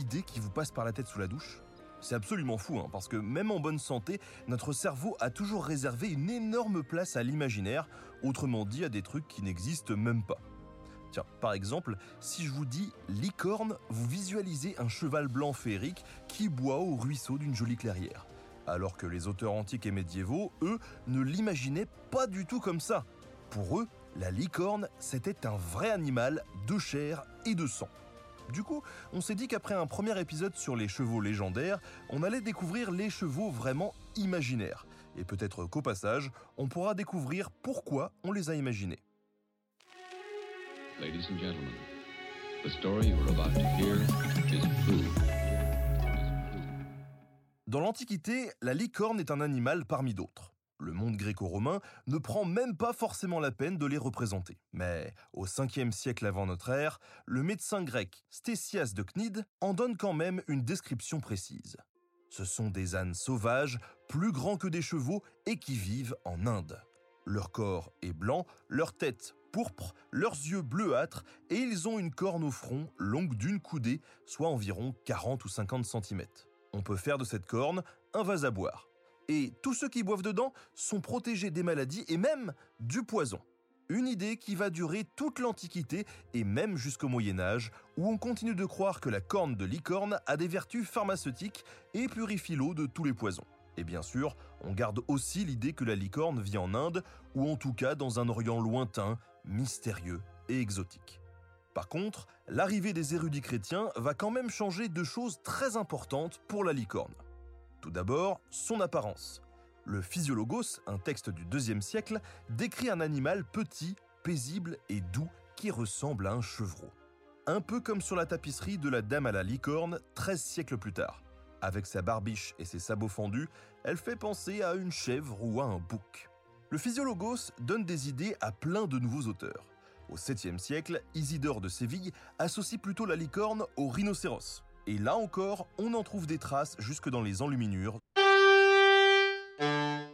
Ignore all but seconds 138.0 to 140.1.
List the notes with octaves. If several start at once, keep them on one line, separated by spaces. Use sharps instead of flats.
G4
D3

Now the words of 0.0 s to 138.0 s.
idées qui vous passent par la tête sous la douche? C'est absolument fou, hein, parce que même en bonne santé, notre cerveau a toujours réservé une énorme place à l'imaginaire, autrement dit à des trucs qui n'existent même pas. Tiens, par exemple, si je vous dis licorne, vous visualisez un cheval blanc féerique qui boit au ruisseau d'une jolie clairière. Alors que les auteurs antiques et médiévaux, eux, ne l'imaginaient pas du tout comme ça. Pour eux, la licorne, c'était un vrai animal de chair et de sang. Du coup, on s'est dit qu'après un premier épisode sur les chevaux légendaires, on allait découvrir les chevaux vraiment imaginaires. Et peut-être qu'au passage, on pourra découvrir pourquoi on les a imaginés. Ladies and gentlemen, the story you're about to hear is true. Dans l'Antiquité, la licorne est un animal parmi d'autres. Le monde gréco-romain ne prend même pas forcément la peine de les représenter. Mais au 5e siècle avant notre ère, le médecin grec Stésias de Cnide en donne quand même une description précise. Ce sont des ânes sauvages, plus grands que des chevaux et qui vivent en Inde. Leur corps est blanc, leur tête pourpre, leurs yeux bleuâtres et ils ont une corne au front longue d'une coudée, soit environ 40 ou 50 cm. On peut faire de cette corne un vase à boire. Et tous ceux qui boivent dedans sont protégés des maladies et même du poison. Une idée qui va durer toute l'Antiquité et même jusqu'au Moyen Âge, où on continue de croire que la corne de licorne a des vertus pharmaceutiques et purifie l'eau de tous les poisons. Et bien sûr, on garde aussi l'idée que la licorne vit en Inde, ou en tout cas dans un Orient lointain, mystérieux et exotique. Par contre, l'arrivée des érudits chrétiens va quand même changer deux choses très importantes pour la licorne. Tout d'abord, son apparence. Le Physiologos, un texte du IIe siècle, décrit un animal petit, paisible et doux qui ressemble à un chevreau. Un peu comme sur la tapisserie de la Dame à la licorne 13 siècles plus tard. Avec sa barbiche et ses sabots fendus, elle fait penser à une chèvre ou à un bouc. Le Physiologos donne des idées à plein de nouveaux auteurs. Au 7e siècle, Isidore de Séville associe plutôt la licorne au rhinocéros. Et là encore, on en trouve des traces jusque dans les enluminures